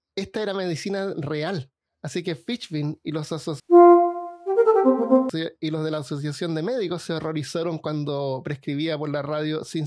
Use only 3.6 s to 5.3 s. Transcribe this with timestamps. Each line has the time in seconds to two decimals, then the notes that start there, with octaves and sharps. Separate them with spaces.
3.70 F4
4.46 G4
4.56 A#4
4.65 A4
4.74 G4
4.84 C4
4.97 A#3
5.09 C4